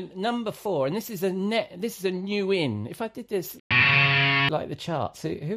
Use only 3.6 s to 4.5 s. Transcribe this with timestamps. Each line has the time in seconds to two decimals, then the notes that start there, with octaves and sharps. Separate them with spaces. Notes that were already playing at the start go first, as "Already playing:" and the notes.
3.71 B2
3.80 C#3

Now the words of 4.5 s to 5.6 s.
like the charts, who, who